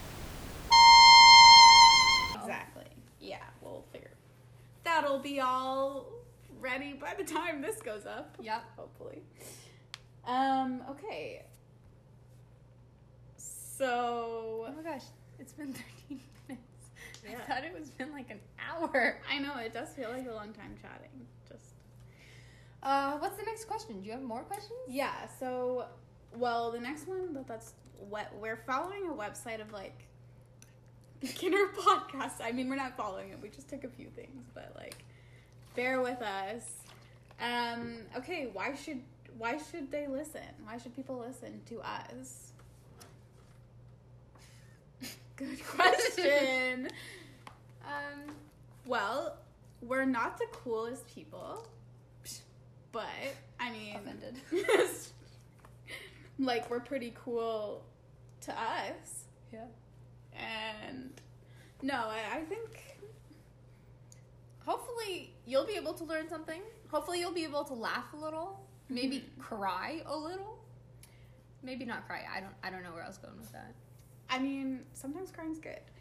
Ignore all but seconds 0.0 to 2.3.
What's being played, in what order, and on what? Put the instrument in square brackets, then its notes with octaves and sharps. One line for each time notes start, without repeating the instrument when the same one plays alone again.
[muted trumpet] A#5 [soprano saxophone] C6